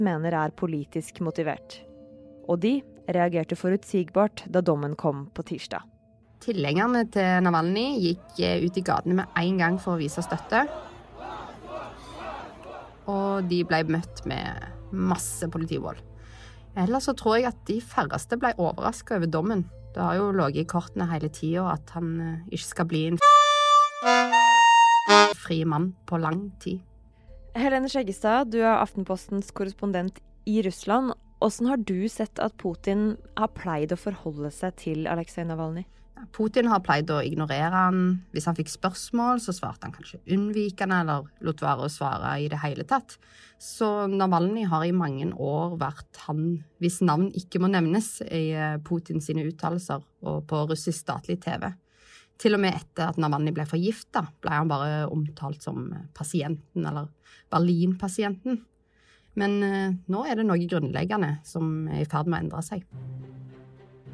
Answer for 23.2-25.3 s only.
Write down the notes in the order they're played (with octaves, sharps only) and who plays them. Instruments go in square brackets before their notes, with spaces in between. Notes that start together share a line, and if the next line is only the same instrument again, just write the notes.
[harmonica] D5 D6
B3 F5
A#5
G#3 D#4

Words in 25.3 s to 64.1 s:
fri mann på lang tid. Helene Skjeggestad, du er Aftenpostens korrespondent i Russland. Hvordan har du sett at Putin har pleid å forholde seg til Aleksej Navalnyj? Putin har pleid å ignorere han. Hvis han fikk spørsmål, så svarte han kanskje unnvikende eller lot være å svare i det hele tatt. Så Navalnyj har i mange år vært han hvis navn ikke må nevnes i eh, Putins uttalelser og på russisk statlig TV. Til og med etter at Navalny ble forgifta, ble han bare omtalt som pasienten, eller Berlin-pasienten. Men eh, nå er det noe grunnleggende som er i ferd med å endre seg.